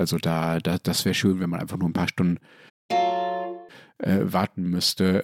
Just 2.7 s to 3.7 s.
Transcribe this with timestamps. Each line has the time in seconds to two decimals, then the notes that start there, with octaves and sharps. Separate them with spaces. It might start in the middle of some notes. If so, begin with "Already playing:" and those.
2.90 F#3 F4 A4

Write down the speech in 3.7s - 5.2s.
äh, warten müsste.